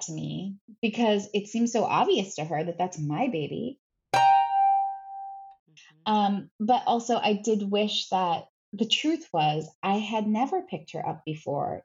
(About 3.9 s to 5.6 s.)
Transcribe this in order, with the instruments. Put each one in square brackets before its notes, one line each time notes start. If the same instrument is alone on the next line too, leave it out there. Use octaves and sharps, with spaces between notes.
[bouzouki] G5 A#5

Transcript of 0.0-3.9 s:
to me because it seems so obvious to her that that's my baby.